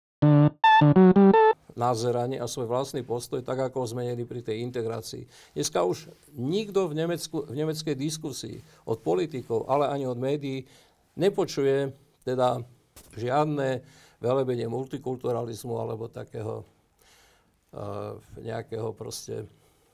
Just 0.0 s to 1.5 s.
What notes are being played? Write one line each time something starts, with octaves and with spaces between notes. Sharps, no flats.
D3
A5
D3
F#3
G3
A4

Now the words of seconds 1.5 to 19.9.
názeranie a svoj vlastný postoj, tak ako ho zmenili pri tej integrácii. Dneska už nikto v, Nemecku, v nemeckej diskusii od politikov, ale ani od médií nepočuje teda žiadne velebenie multikulturalizmu alebo takého uh, nejakého proste